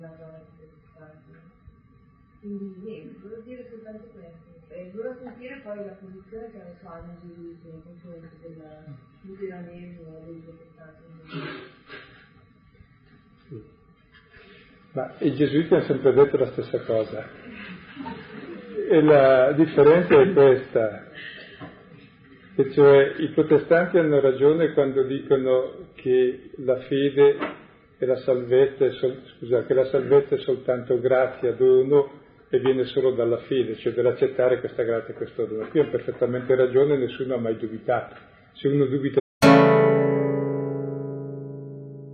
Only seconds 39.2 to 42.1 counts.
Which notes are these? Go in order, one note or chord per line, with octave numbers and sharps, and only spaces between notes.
C#3 E3 G3 A3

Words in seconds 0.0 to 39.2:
dato alla Chiesa Quindi niente, volevo dire soltanto questo. E volevo sentire poi la posizione che adesso hanno gesuiti nei confronti del luteranesimo e dei protestanti. Ma i gesuiti hanno sempre detto la stessa cosa. E la differenza è questa, e cioè i protestanti hanno ragione quando dicono che la fede e la salvezza sol- scusa, che la salvezza è soltanto grazia, dono e viene solo dalla fede, cioè dall'accettare questa grazia e questo dono. Qui hanno perfettamente ragione e nessuno ha mai dubitato. Se uno dubita